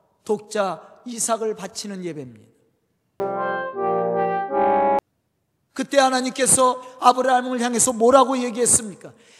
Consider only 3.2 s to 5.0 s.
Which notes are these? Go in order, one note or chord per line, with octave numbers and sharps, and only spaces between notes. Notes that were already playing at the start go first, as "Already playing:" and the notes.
Already playing: F2 C3 G3
C5
A#2 F3 A#3 G4
G4
G#2 G3 C#4 E4 G4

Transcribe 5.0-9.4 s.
그때 하나님께서 아브라함을 향해서 뭐라고 얘기했습니까?